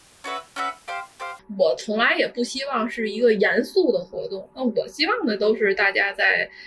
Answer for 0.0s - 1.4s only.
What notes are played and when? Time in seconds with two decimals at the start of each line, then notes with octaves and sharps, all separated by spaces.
0.24 C#4 F#4 B4 E5
0.56 C#4 F#4 B4 E5
0.88 G4 C5 F5
1.20 G4 C5 F5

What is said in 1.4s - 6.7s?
我从来也不希望是一个严肃的活动。那我希望的都是大家在